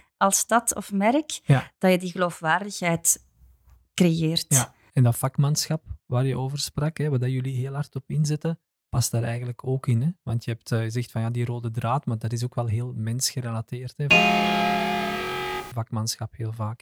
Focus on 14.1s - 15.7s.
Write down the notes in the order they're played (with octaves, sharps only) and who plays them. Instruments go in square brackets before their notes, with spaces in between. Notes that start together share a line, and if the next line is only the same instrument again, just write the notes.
[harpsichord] F3 G#3 [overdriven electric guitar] F#4 G#4 [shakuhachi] F5 [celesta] D#7 F7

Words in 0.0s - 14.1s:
als stad of merk, dat je die geloofwaardigheid creëert. Ja, en dat vakmanschap waar je over sprak, hè, waar dat jullie heel hard op inzetten, past daar eigenlijk ook in. Hè? Want je hebt uh, gezegd van ja, die rode draad, maar dat is ook wel heel mensgerelateerd, hè?